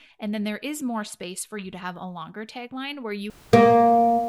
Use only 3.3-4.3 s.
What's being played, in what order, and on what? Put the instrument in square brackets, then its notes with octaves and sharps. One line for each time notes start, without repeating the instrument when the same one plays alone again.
[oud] A#3